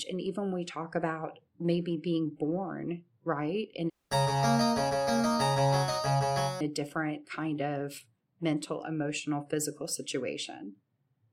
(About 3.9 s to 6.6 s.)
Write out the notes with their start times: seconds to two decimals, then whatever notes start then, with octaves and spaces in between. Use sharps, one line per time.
4.12 C#3 A#5
4.27 C#3
4.43 A#3
4.59 D#4
4.76 C#3
4.91 C#3
5.07 A#3
5.24 D#4
5.39 C#3 A#5
5.57 C#3
5.73 F#3
5.88 D#4
6.04 C#3
6.21 C#3
6.36 F#3